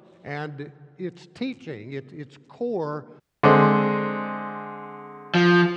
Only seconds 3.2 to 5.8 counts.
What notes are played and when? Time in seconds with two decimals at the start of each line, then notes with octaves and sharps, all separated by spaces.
3.43 D3 G#3 C4
5.35 F3